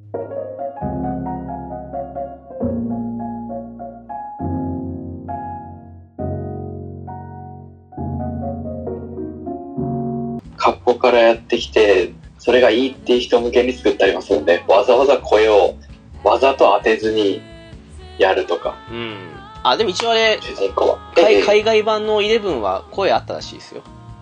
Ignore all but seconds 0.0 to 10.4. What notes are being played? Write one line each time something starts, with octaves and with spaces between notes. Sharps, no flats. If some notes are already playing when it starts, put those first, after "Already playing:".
Already playing: G#2
A#4 C#5
C#5
C5 D#5
C#5 F5
G#5
C#2 C3 F3 D#5 F#5
D#5 F#5
F#5 A#5
F5 G#5
D#5 F#5
C#5 F5
C#5 F5
C5
A#1 A#2 G#3 A#4 C#5
F5 G#5
F5 G#5
C#5 F5
C#5 F5
F5 G#5
F#1 F2 D#3 F#3 F5 G#5
F5 G#5
F#1 F#2 C#3 G#3 D#5 F#5
F#5 A#5
F#5
F1 D#2 C#3 G#3 F5 G#5
D#5 F#5
C#5 F5
C5 D#5
F#4 A#4
D#4 F#4
C#4 F4
D#2 C#3 F#3